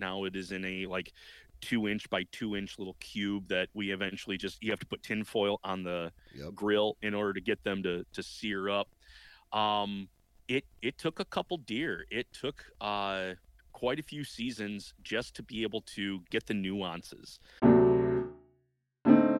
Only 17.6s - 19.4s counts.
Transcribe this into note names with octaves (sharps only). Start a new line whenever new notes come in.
D2 C3 F#3 A3 D4
D3 A3 C4 D#4